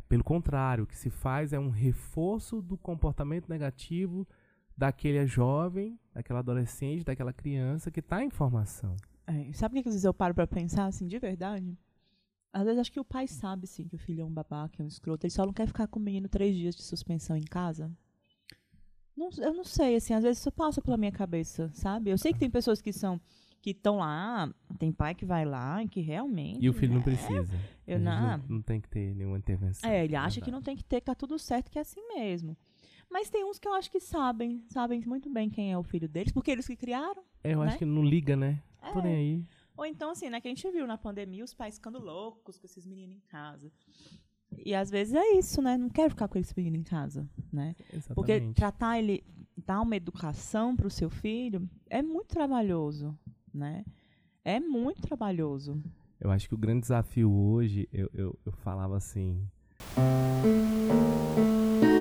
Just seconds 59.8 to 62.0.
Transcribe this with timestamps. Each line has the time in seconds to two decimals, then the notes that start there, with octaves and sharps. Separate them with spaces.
59.97 C3
60.44 A3
60.90 D#2
61.37 A3
61.82 D#4 F#4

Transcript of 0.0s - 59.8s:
Pelo contrário, o que se faz é um reforço do comportamento negativo daquele jovem, daquela adolescente, daquela criança que está em formação. É, sabe o que às vezes eu paro pra pensar, assim, de verdade? Às vezes acho que o pai sabe, sim, que o filho é um babaca, é um escroto. Ele só não quer ficar com o menino três dias de suspensão em casa. Não, eu não sei, assim, às vezes isso passa pela minha cabeça, sabe? Eu sei que tem pessoas que são que estão lá, tem pai que vai lá e que realmente. E o filho não é, precisa. eu não- não, não tem que ter nenhuma intervenção. É, ele acha que não tem que ter, que tá tudo certo, que é assim mesmo. Mas tem uns que eu acho que sabem, sabem muito bem quem é o filho deles, porque eles que criaram. É, eu né? acho que não liga, né? Tô É. nem aí. Ou então, assim, né, que a gente viu na pandemia os pais ficando loucos com esses meninos em casa. E às vezes é isso, né? Não quero ficar com esse menino em casa, né? Porque Exatamente. tratar ele, dar uma educação para o seu filho é muito trabalhoso, né? É muito trabalhoso. Eu acho que o grande desafio hoje, eu, eu, eu falava assim,